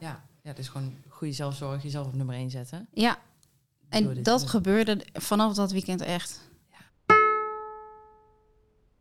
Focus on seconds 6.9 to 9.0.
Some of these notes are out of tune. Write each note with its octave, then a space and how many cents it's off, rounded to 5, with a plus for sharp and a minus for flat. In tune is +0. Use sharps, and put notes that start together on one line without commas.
A4 -35